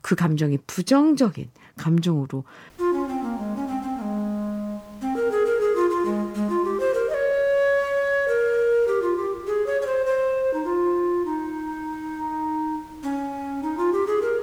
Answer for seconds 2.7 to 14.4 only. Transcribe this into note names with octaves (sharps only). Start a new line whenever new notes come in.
F4
C#4
C4
A#3
G#3
C#4
C4
C4
A#3
G#3
C4
A#4
G#4
A#4
G#4
F4
F4
G#3
G#3
F4
G4
C5
A#4
D#5
C#5
A#4
G4
F4
G4
G#4
C#5
C#5
C5
C5
D#4
F4
D#4
C#4
D#4
F4
G4
G#4
A#4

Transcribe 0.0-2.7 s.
그 감정이 부정적인 감정으로